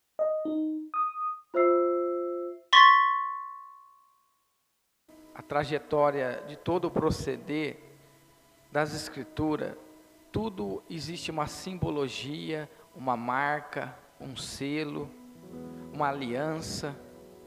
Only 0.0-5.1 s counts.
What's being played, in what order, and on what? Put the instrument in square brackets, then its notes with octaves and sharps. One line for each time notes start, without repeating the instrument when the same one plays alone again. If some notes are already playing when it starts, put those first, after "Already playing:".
[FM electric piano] D#5
D#4
D#6
[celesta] F4 C5 E5 E6 C7
[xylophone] C6 C#6 A6 B6